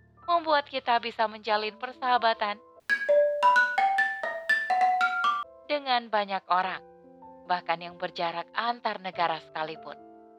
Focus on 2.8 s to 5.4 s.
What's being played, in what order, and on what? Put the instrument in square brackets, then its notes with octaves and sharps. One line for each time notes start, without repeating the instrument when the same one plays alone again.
[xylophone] G#6
D5
B5
F#6
G5
A6
E5
A6
F#5
F#5
F6
D6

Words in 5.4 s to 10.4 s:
dengan banyak orang, bahkan yang berjarak antar negara sekalipun.